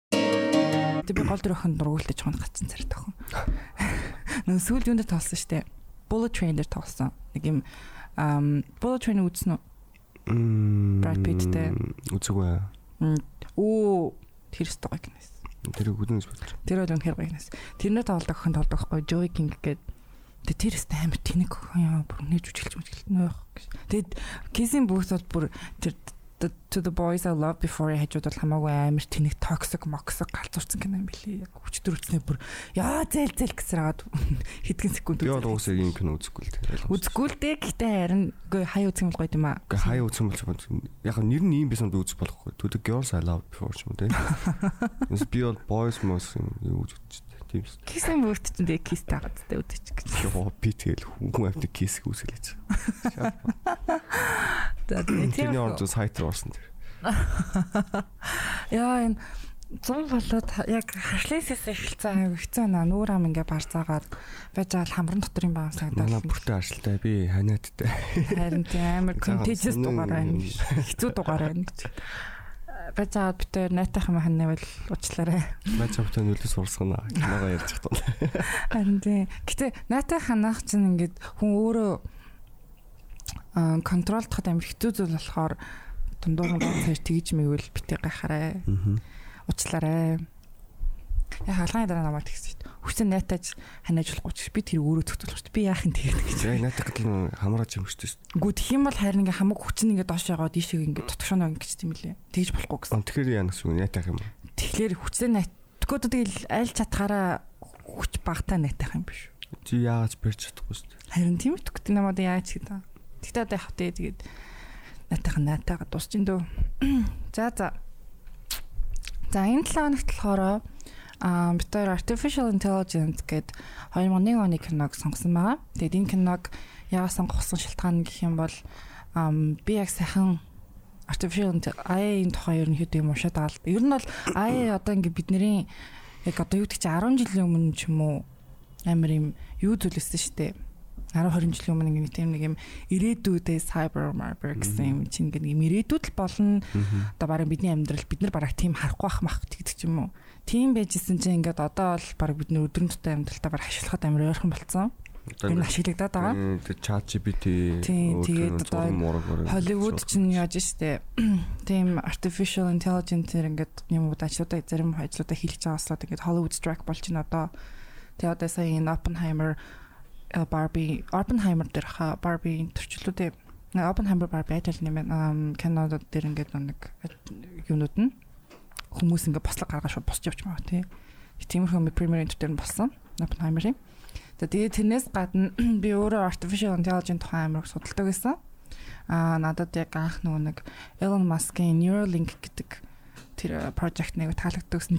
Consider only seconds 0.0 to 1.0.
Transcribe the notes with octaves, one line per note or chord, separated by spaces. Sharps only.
A#3 C#4 D#4
A#3
D#3 C#4 D#4
D#3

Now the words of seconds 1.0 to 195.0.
Гэтэ би гол дөрөв охин дургуултаж чонд гацсан царай тохон. Нэг сүүл юунд тоглосон штэ. Bullet Train дээр тоглосон. Нэг юм Bullet Train үзсэн үү? Brad Pittтэй. Үзэггүй. Оо тэр өстой гоё кинос. Тэр үгнээс бодож. Тэр бол үнэхээр гоё кинос. Тэрнээ тоглох охин тоглох байхгүй Joey King гэдэг Тэгээ тэр өстой амар тэнэг яа бүр нэж үжиглэж мүжиглэж нөөх. Тэгээд Kissing Booth бол бүр тэр to the boys I love before хажууд бол хамаагүй амар тэнэг токсик моксик галзуурсан кино юм билий. Яг өчтөр үтснээ бүр яа зээл зээл гэсэр агаад хэдхэн секунд Би бол уусаа ийм кино үзэхгүй л дээ. Үзэхгүй л дээ гэхдээ харин үгүй хай үзэх юм гоё юм аа. Гэхдээ хай үзэх юм бол яг нэр нь ийм байсан би үзэх болохгүй. To the girls I love before ч юм уу те. Би бол boys mos юу үзэж тийм шүү. Кисэн бүгд ч тэгээ кис таагаад тэ үдчих гэж. Йоо би тэгэл хүн амт кис үүсгэлээч. За тийм. Тэрний орд сайт руу орсон тэр. Яа энэ зам болоод яг хашлээсээс эхэлсэн хэцүү наа нүүр ам ингээ барцаагаад байж байгаа хамран дотор юм байна санагдаад. Манай бүртээ аршилтай би ханиадтай. Харин тийм амар контежс дугаар байна. Хэцүү дугаар байна гэж. Байгаа битээр найтах юм ханаа бол уучлаарай. Байгаа битээр нүлээс урсгана. Киногоо ярьж байгаа. Харин тийм. Гэтэ найтах ханах чинь ингээд хүн өөрөө контролдоход амар хэцүү зүйл болохоор дундуур нь цаар тэгж мэйвэл битээ гахаарай. Уучлаарай. Яг хаалганы дараа намайг тэгсэн дээ. Хүсэн найтаж ханиаж болохгүй ч би тэр өөрөө шүү дээ. Би яах юм тэгээд гэж. Яг найтах гэдэг нь хамраач юм шүү дээ. Гү тэх юм бол харин ингээ хамаг хүчин ингээ доош яваад ийшээ ингээ тотгошоно ингээ тийм лээ. Тэгж болохгүй гэсэн. Тэгэхээр яа гэсэн үг найтах юм. Тэгэхээр хүчтэй найт. Тэгвэл тэгэл аль чадхаараа хүч багтаа найтах юм биш үү? Чи яаж барьж чадахгүй шүү дээ. Харин тийм үү? Тэгтээ намайг яаж гэдэг. Тэгтээ одоо явах тэгээ тэгээд найтах найтаага дуусчин дөө. За за. За энэ 7 хоногт болохоор аа бид хоёр artificial intelligence гээд 2001 оны киног сонгосон байгаа. Тэгээд энэ киног яагаад сонгосон шалтгаан гэх юм бол би яг сайхан artificial AI-ийн тухай ерөнхийдөө юм уншаад байгаа л. Ер нь бол AI одоо ингээ бидний яг одоо юу гэдэг чи 10 жилийн өмнө ч юм уу амар юм юу зүйлсэн шүү дээ 10 20 жилийн өмнө ингэ тийм нэг юм ирээдүйдээ cyber marber гэсэн юм чинь ингэ юм ирээдүйд л болно. Одоо барин бидний амьдрал бид нар бараг тийм харахгүй ах мах гэдэг ч юм уу. Тийм байжсэн чинь ингээд одоо бол бараг бид нар өдрөн тутмын амьдралтаа бараг ашиглахад амар ойрхон болцсон. Энэ ашиглагдаад байгаа. Чат GPT тэгээд одоо Холливуд чинь яаж штэ. Тийм artificial intelligence ингээд юмуд ажлуудаа зарим ажлуудаа хийлгэж байгааслаад ингээд Hollywood strike болж байна одоо. Тэгээд одоо сая энэ Oppenheimer Barbie Oppenheimer дээр ха Barbie төрчлүүдээ Oppenheimer Barbie ажил нэмэн кинодод дээр ингээд нэг юмнууд нь хүмүүс ингээд бослог гаргаж босч явж байгаа тий. Тиймэрхүү Premier Enter дээр нь болсон Oppenheimer-ийн. Тэгээд тэрнээс гадна би өөрөө artificial intelligence тухай амар судалдаг байсан. Аа надад яг анх нөгөө нэг Elon Musk-ийн Neuralink гэдэг тэр project нэг таалагддаг гэсэн.